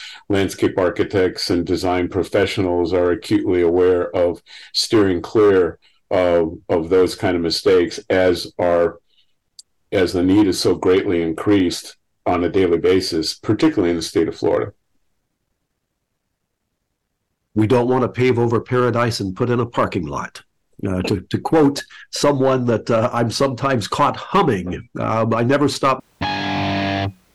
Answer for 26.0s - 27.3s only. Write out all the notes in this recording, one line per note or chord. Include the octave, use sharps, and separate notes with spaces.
G2 G#5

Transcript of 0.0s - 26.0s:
landscape architects and design professionals are acutely aware of steering clear of, of those kind of mistakes as are as the need is so greatly increased on a daily basis, particularly in the state of Florida. We don't want to pave over paradise and put in a parking lot. Uh, to, to quote someone that uh, I'm sometimes caught humming, uh, I never stop